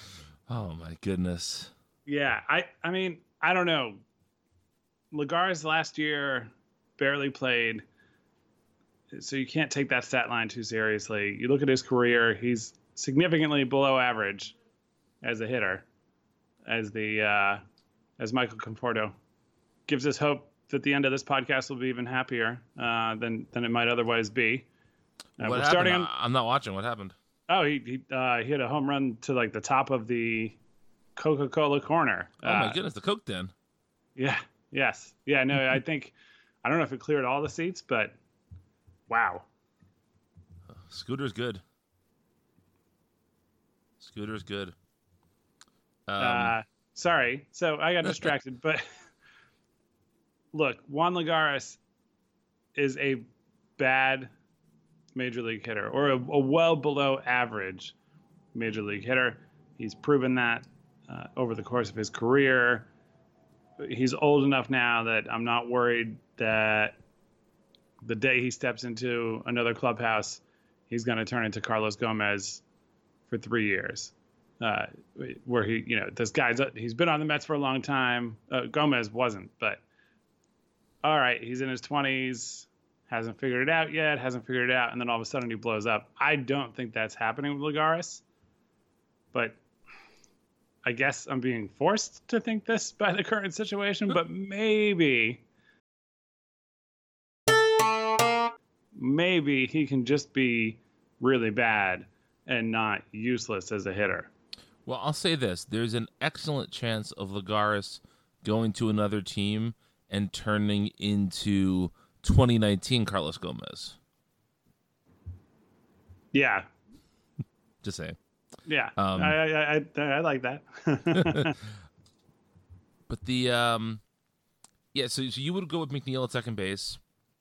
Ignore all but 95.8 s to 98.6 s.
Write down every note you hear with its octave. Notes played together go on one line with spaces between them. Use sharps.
A4
A3
A#3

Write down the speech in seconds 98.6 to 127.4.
maybe he can just be really bad and not useless as a hitter. Well, I'll say this: there's an excellent chance of Lagares going to another team and turning into 2019 Carlos Gomez. Yeah, Just saying. yeah, Um, I, I, I, I like that. But the um, yeah, so so you would go with McNeil at second base.